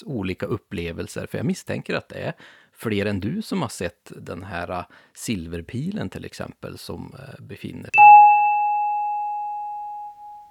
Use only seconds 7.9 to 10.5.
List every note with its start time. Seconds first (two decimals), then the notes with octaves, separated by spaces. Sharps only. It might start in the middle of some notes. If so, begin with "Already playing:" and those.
7.94 G#5 E7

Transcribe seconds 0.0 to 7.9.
olika upplevelser, för jag misstänker att det är fler än du som har sett den här äh, silverpilen till exempel, som äh, befinner